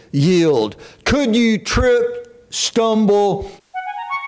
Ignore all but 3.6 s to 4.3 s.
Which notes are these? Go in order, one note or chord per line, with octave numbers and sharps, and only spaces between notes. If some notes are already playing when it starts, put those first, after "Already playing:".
F#5
G#5
A#5
C#6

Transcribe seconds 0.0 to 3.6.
yield? Could you trip, stumble,